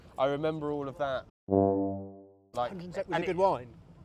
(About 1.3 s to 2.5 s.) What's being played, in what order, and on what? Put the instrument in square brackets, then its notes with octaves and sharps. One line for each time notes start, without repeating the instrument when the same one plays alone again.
[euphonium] G2